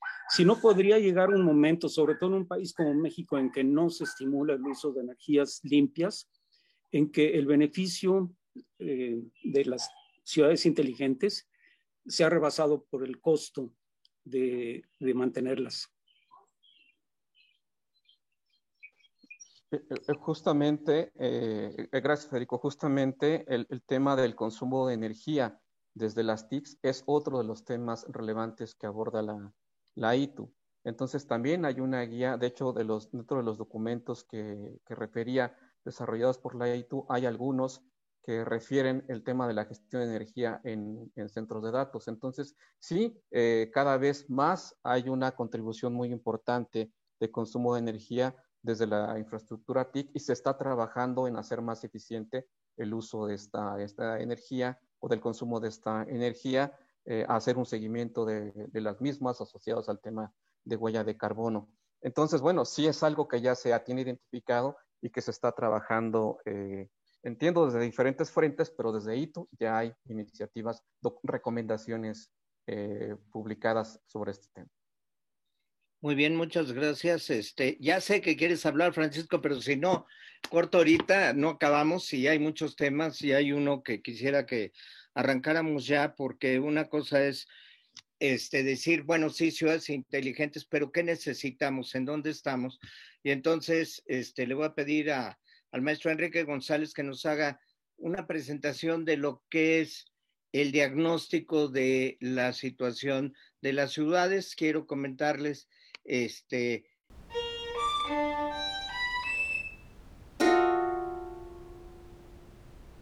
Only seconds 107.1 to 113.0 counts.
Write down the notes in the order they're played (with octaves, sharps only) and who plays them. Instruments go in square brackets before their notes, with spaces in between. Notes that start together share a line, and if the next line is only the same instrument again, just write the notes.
[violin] A#4
D6
D4
G5
B5
E7
[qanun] F4 F#4 A4 D#5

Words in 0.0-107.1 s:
si no podría llegar un momento, sobre todo en un país como México, en que no se estimula el uso de energías limpias, en que el beneficio eh, de las ciudades inteligentes sea rebasado por el costo de, mantenerlas. Eh, eh, justamente, gracias Federico, justamente el, tema del consumo de energía desde las TICs es otro de los temas relevantes que aborda la, la ITU. Entonces también hay una guía, de hecho, de los, dentro de los documentos que, que refería desarrollados por la ITU, hay algunos que refieren el tema de la gestión de energía en, en centros de datos. Entonces, sí, cada vez más hay una contribución muy importante de consumo de energía desde la infraestructura TIC y se está trabajando en hacer más eficiente el uso de esta, esta energía o del consumo de esta energía, eh, hacer un seguimiento de, de, las mismas asociados al tema de huella de carbono. Entonces, bueno, sí es algo que ya se tiene identificado y que se está trabajando, eh, entiendo, desde diferentes frentes, pero desde ITU ya hay iniciativas, recomendaciones eh, publicadas sobre este tema. Muy bien, muchas gracias. Este, ya sé que quieres hablar, Francisco, pero si no, corto ahorita, no acabamos y hay muchos temas y hay uno que quisiera que arrancáramos ya, porque una cosa es este, decir, bueno, sí, ciudades inteligentes, pero ¿qué necesitamos? ¿En dónde estamos? Y entonces este, le voy a pedir a, al maestro Enrique González que nos haga una presentación de lo que es el diagnóstico de la situación de las ciudades. Quiero comentarles este,